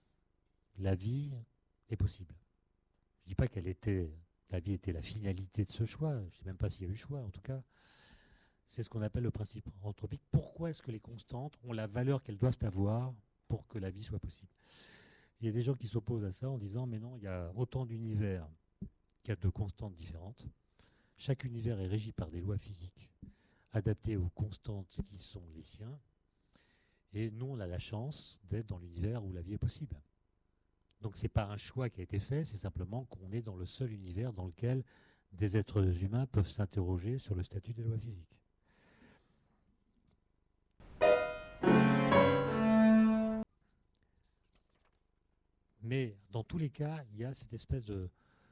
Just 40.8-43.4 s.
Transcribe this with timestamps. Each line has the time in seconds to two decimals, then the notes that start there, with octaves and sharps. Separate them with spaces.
41.01 B4 D#5 F5
41.63 C#3 F#3 A3 C4
42.12 G2 C#5
42.47 A3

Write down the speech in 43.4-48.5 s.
Mais dans tous les cas, il y a cette espèce de,